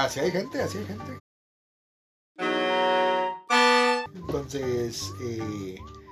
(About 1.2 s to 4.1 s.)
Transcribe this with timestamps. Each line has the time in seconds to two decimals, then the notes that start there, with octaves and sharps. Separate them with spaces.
2.39 E2 F#3 D#4
2.70 A#5
3.50 B3 A5 D6